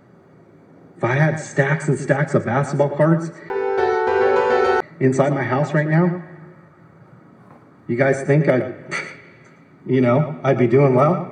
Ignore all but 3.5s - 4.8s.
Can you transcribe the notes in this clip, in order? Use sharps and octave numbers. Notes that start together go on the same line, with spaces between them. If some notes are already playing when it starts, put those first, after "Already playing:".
Already playing: G4 A4 B4
F#4 A4
G4 B4
A4 C#5
G4 B4
F#4 A4
F#4 A4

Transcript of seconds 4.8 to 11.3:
inside my house right now, you guys think I'd, you know, I'd be doing well?